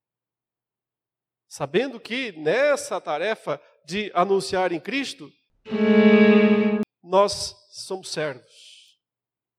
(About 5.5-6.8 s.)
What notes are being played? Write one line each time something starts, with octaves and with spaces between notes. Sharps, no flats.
G#3 A3